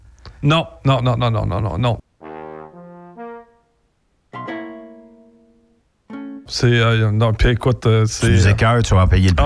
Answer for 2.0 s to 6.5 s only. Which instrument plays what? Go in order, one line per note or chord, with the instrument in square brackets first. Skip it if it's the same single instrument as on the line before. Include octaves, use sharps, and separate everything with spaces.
[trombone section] D#2
F3
A#3
[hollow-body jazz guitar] B1 E5 F5 C6
A3 A#3 E4 C#5 F#5
A3 C#4